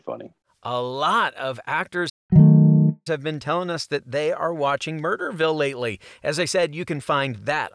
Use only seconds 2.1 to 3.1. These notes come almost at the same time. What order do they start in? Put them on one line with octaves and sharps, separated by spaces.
F#3 D#3 A3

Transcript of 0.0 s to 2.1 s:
funny. A lot of actors